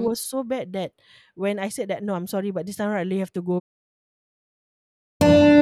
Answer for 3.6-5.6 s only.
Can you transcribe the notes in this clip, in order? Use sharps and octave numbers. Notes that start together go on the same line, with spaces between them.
D4